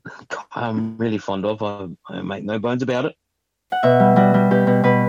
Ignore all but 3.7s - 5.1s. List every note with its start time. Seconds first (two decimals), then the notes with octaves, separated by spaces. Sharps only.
3.72 F#5
3.83 B2 E5
4.00 G3
4.16 G3 F#4
4.34 G3
4.51 B2 G4
4.67 B2
4.84 B2 B4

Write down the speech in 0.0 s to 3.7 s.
I'm really fond of. I, I make no bones about it.